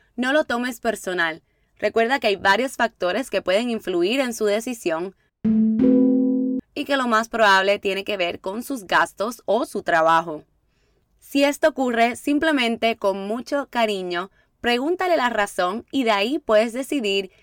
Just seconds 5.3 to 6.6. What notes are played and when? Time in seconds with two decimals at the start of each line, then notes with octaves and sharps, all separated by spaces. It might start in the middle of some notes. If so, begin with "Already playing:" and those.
5.45 A3
5.79 C4 F#4 B4